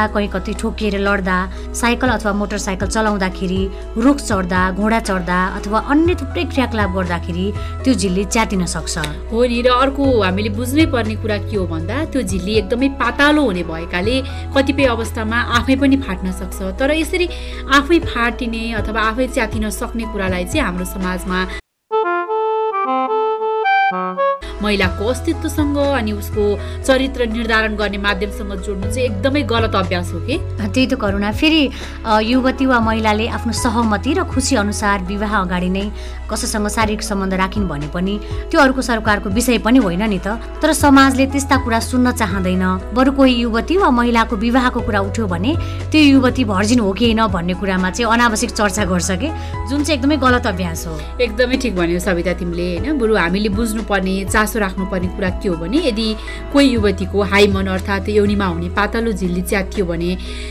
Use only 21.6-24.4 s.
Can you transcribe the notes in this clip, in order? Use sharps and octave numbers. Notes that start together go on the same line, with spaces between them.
A4
F4
A4
G4
C4
A4
A4
G5
F#3
C#5